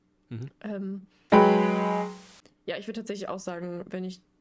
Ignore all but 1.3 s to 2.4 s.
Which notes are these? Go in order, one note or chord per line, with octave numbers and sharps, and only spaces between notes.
F#3 G#3 G#4 B4 G5 B5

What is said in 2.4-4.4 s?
ja, ich würde tatsächlich auch sagen, wenn ich.